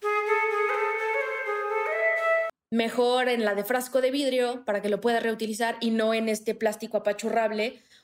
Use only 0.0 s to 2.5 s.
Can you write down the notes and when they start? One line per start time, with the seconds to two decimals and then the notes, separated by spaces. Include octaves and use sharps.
0.03 G#4
0.27 A4
0.51 G#4
0.69 C5
0.75 A4
0.98 A4
1.14 C#5
1.21 C5
1.46 G#4
1.69 A4
1.86 D#5
1.92 E5
2.16 E5